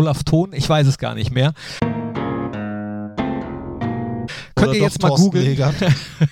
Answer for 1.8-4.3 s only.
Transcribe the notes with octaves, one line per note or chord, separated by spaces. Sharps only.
A2 D#3 A3 A#3
G1 C2 A#2 C#3
G#2
F#1 C#2 A3 C4
F1 C#2
F1 G#2 B2 A#3